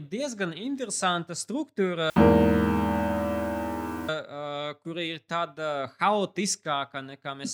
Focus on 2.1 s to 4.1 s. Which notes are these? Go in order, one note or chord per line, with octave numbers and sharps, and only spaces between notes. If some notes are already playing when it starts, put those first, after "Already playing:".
E2 G#2 A#3